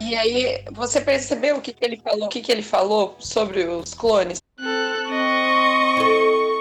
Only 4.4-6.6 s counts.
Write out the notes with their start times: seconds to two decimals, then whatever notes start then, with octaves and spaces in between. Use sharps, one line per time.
4.60 C4 A4 F#6
5.10 C4 D#5 C#6
5.97 E4 A4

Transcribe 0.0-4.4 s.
E aí, você percebeu o que, que ele falou? O que, que ele falou sobre os clones?